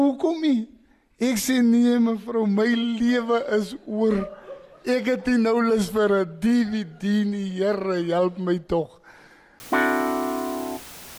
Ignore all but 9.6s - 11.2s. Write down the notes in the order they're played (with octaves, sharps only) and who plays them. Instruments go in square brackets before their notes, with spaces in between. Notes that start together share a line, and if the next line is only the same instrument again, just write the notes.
[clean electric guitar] C4 D4 E4 F#4 A4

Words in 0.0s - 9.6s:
hoekom nie? Ek sê nee mevrou, my lewe is oor. Ek het nie nou lus vir 'n DVD nie. Here, help my tog.